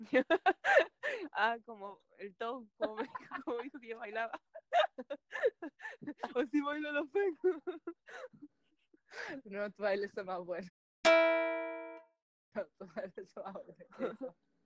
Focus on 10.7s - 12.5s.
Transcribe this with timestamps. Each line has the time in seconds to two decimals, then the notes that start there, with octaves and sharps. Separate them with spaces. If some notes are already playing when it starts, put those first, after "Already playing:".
11.05 E4 A#4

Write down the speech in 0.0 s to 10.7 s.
Ah, como el Tom, como, me- como dijo que yo bailaba. Así bailo los pecos. No, tu bailes son más buenos.